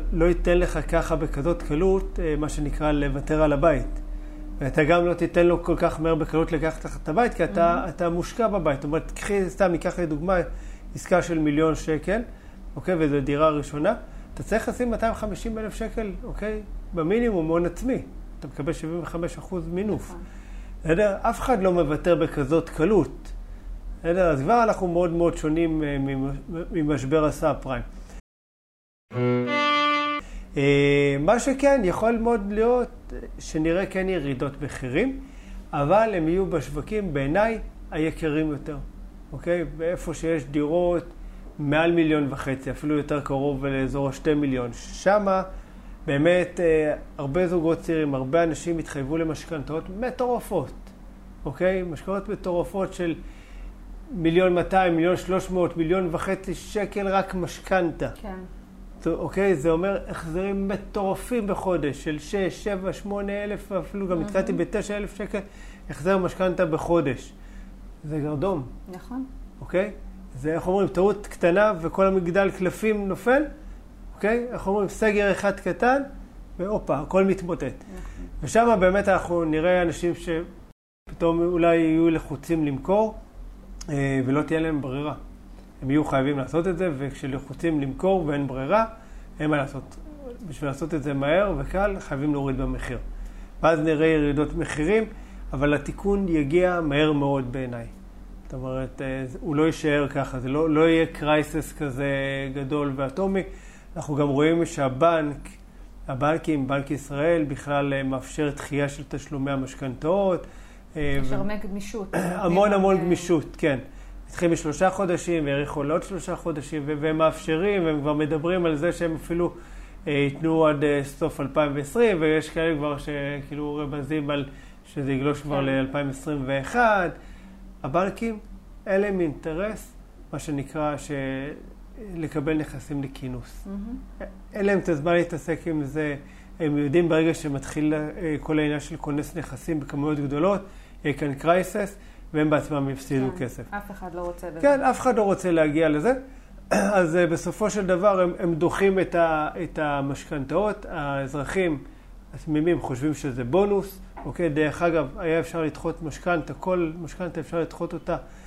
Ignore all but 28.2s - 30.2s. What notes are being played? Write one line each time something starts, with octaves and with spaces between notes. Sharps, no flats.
B2
D4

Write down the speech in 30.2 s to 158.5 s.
אה, מה שכן, יכול מאוד להיות אה, שנראה כן ירידות מחירים, אבל הם יהיו בשווקים בעיניי היקרים יותר, אוקיי? ואיפה שיש דירות מעל מיליון וחצי, אפילו יותר קרוב לאזור השתי מיליון, שמה באמת הרבה זוגות צעירים, הרבה אנשים התחייבו למשכנתאות מטורפות, אוקיי? משכנתאות מטורפות של מיליון 200, מיליון 300, מיליון וחצי שקל רק משכנתה. כן. אוקיי? זה אומר החזרים מטורפים בחודש של 6, 7, 8 אלף, אפילו גם נתקלתי ב-9 אלף שקל החזר משכנתה בחודש. זה גרדום, נכון. אוקיי? זה, איך אומרים, טעות קטנה וכל המגדל קלפים נופל, אוקיי? איך אומרים, סגר אחד קטן, והופה, הכל מתמוטט. נכון. ושם באמת אנחנו נראה אנשים שפתאום אולי יהיו לחוצים למכור, אה, ולא תהיה להם ברירה. הם יהיו חייבים לעשות את זה, וכשלחוצים למכור ואין ברירה, אין מה לעשות. בשביל לעשות את זה מהר וקל, חייבים להוריד במחיר. ואז נראה ירידות מחירים, אבל התיקון יגיע מהר מאוד בעיניי. זאת אומרת, אה, הוא לא יישאר ככה, זה לא, לא יהיה קרייסס כזה גדול ואטומי. אנחנו גם רואים שהבנק, הבנקים, בנק ישראל, בכלל אה, מאפשר דחייה של תשלומי המשכנתאות. אה, יש הרבה גמישות. המון המון אה, גמישות, כן. התחיל בשלושה חודשים, והאריכו לעוד שלושה חודשים, והם מאפשרים, והם כבר מדברים על זה שהם אפילו אה, ייתנו עד סוף 2020, ויש כאלה כבר שכאילו רמזים על שזה יגלוש כבר כן. ל-2021. הבנקים, אין להם אינטרס, מה שנקרא, ש... לקבל נכסים לכינוס. אין להם את הזמן להתעסק עם זה. הם יודעים ברגע שמתחיל כל העניין של כונס נכסים בכמויות גדולות, כאן קרייסס, והם בעצמם יפסידו כן. כסף. אף אחד לא רוצה בזה. כן, אף אחד לא רוצה להגיע לזה. אז אה, בסופו של דבר הם, הם דוחים את, ה, את המשכנתאות. האזרחים התמימים חושבים שזה בונוס. אוקיי, דרך אגב, היה אפשר לדחות משכנתה, כל משכנתה אפשר לדחות אותה,